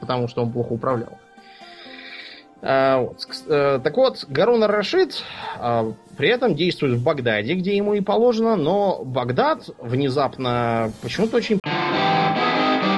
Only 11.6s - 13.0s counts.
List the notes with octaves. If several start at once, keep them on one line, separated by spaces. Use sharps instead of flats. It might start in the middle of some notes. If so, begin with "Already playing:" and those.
D3 F3
G#2 D3 E3 G4
A3 B3 E4 F4 G#4
C4 D#4 E4 G#4 A#4
G3 D4 D#4 F#4 G4 D5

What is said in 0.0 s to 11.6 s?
потому, что он плохо управлял. Вот. Э, так вот, Гарун ар-Рашид а, при этом действует в Багдаде, где ему и положено, но Багдад внезапно почему-то очень